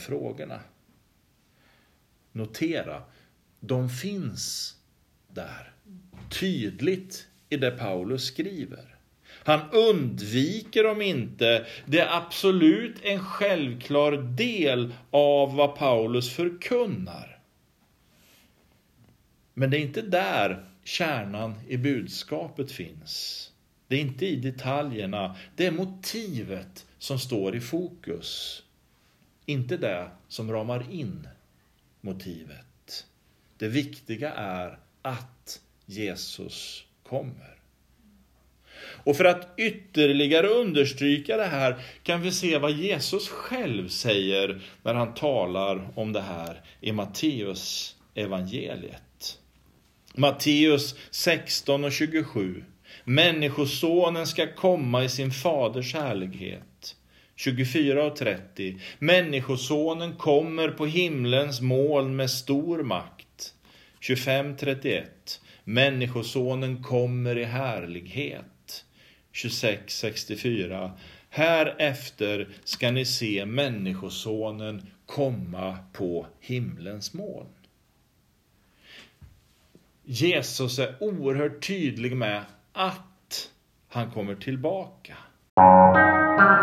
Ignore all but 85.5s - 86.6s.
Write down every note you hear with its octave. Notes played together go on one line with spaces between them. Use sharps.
F#2
D#4
G3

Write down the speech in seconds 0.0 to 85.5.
frågorna. Notera, de finns där, tydligt i det Paulus skriver. Han undviker dem inte. Det är absolut en självklar del av vad Paulus förkunnar. Men det är inte där kärnan i budskapet finns. Det är inte i detaljerna, det är motivet som står i fokus. Inte det som ramar in motivet. Det viktiga är att Jesus kommer. Och för att ytterligare understryka det här kan vi se vad Jesus själv säger när han talar om det här i Matteus evangeliet. Matteus 16 och 27. Människosonen ska komma i sin faders härlighet. 24 och 30. Människosonen kommer på himlens moln med stor makt. 25, 31. Människosonen kommer i härlighet. 26, 64. Härefter ska ni se Människosonen komma på himlens moln. Jesus är oerhört tydlig med att han kommer tillbaka.